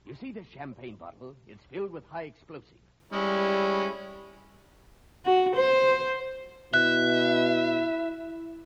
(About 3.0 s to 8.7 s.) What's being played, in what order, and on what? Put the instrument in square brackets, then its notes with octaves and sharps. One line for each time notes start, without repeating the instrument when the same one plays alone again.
[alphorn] G3 [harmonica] G#3 C#4 E4
[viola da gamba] F#4
C5
[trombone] B2 [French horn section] E4 [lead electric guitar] E5 [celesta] F#6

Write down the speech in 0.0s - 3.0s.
You see this champagne bottle? It's filled with high explosive.